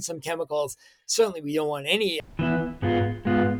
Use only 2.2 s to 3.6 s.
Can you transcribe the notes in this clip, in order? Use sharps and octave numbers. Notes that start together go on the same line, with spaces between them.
E3 B3 E4
G#2 G#3 B3 F4
G#2 G#3 B3 F4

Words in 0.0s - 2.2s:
some chemicals. Certainly, we don't want any